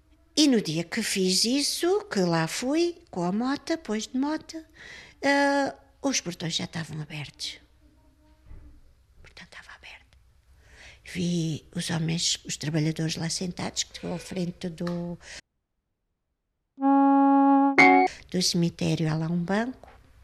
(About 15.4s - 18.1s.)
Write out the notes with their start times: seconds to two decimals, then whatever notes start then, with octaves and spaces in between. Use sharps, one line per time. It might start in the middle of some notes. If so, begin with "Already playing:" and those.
16.80 C#4
17.78 C#4 F#4 C7 C#7